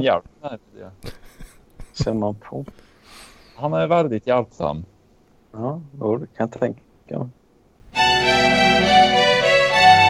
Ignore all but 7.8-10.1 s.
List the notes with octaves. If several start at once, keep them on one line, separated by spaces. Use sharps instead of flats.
C#2 B2 F#3 F#5 A5
E5 G5
E5 G5
D5 F#5
B4 D5
C#5 E5
G2 E3 G3 F#5 A5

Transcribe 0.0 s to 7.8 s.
hjälper mig med det. Ser man på. Han är väldigt hjälpsam. Ja, det kan jag tänka mig.